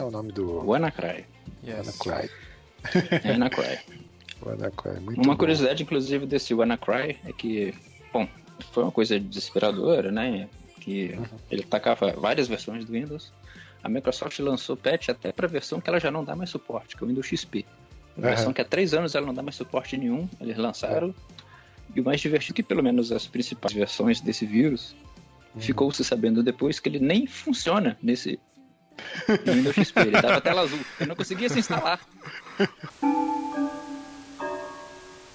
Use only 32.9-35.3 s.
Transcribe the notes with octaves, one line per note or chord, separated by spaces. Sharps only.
C#4 D#4 B4 G#5 A5 D6
C#4 D5 D6
F#4 D5 E5 A#5 C#6 D#6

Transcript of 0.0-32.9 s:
É o nome do. WannaCry. Yes. WannaCry. É WannaCry. WannaCry. Muito Uma bom. curiosidade, inclusive, desse WannaCry é que, bom, foi uma coisa desesperadora, né? Que ele tacava várias versões do Windows. A Microsoft lançou patch até para a versão que ela já não dá mais suporte, que é o Windows XP. A Aham. versão que há três anos ela não dá mais suporte nenhum, eles lançaram. E o mais divertido é que pelo menos as principais versões desse vírus ficou se sabendo depois que ele nem funciona nesse Windows XP. Ele dava tela azul, ele não conseguia se instalar.